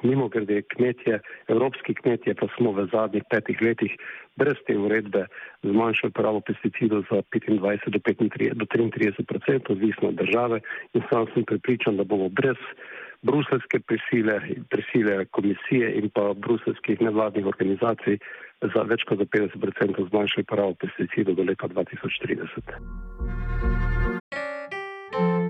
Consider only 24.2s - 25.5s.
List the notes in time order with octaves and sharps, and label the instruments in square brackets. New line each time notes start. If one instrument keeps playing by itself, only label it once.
[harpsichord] C#4 D4
G4
[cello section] F3 A4 [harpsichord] C4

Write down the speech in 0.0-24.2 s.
Mimo grede kmetje, evropski kmetje pa smo v zadnjih petih letih brez te uredbe zmanjšali porabo pesticidov za 25 do, 35, do 33 odstotkov, odvisno od države in sam sem prepričan, da bomo brez bruselske prisile, prisile komisije in pa bruselskih nevladnih organizacij za več kot za 50% zmanjšali porabo pesticidov do leta 2030.